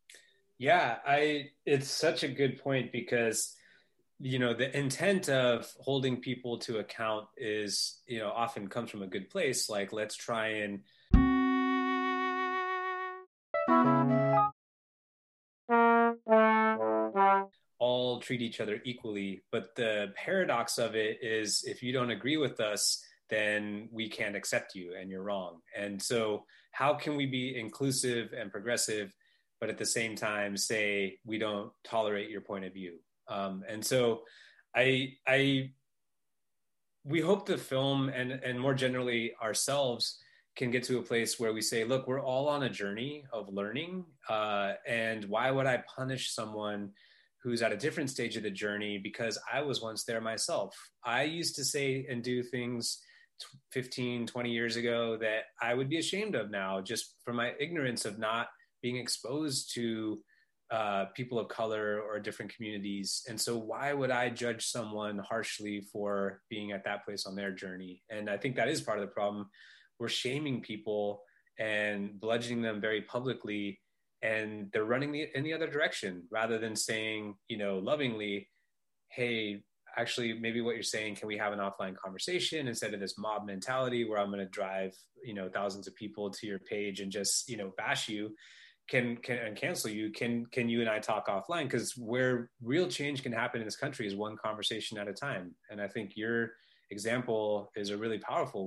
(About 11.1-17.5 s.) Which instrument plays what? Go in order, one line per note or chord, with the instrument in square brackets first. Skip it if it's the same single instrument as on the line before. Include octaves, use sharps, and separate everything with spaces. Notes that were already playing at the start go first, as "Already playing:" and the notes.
[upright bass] C4 [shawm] F#4
[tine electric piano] D5 [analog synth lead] E5
[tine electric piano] B3 [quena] E4 [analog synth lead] F#4
[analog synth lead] C#3 [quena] E4
[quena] E5
[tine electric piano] G#5 D#6
[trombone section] A#3
A3
A2
G3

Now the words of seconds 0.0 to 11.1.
Yeah, I it's such a good point because you know the intent of holding people to account is you know often comes from a good place like let's try and